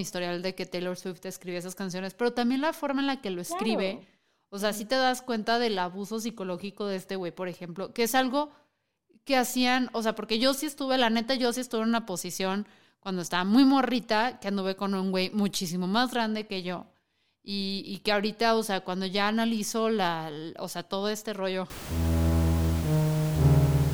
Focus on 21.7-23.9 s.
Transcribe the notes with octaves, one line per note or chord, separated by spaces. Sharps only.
E2
D#3
D#2 C#3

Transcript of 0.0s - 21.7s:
historial de que Taylor Swift escribía esas canciones, pero también la forma en la que lo escribe. Claro. O sea, sí te das cuenta del abuso psicológico de este güey, por ejemplo, que es algo que hacían, o sea, porque yo sí estuve, la neta, yo sí estuve en una posición cuando estaba muy morrita, que anduve con un güey muchísimo más grande que yo. Y, y que ahorita, o sea, cuando ya analizo la, o sea, todo este rollo,